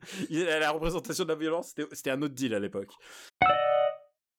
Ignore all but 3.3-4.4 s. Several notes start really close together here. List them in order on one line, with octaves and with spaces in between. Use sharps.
F#5 E6 D5 D#5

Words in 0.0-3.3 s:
la représentation de la violence, c'était c'était un autre deal à l'époque.